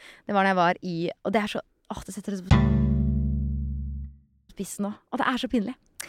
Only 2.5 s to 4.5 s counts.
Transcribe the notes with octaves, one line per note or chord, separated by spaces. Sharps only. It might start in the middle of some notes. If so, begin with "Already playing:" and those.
C#2 A2 G3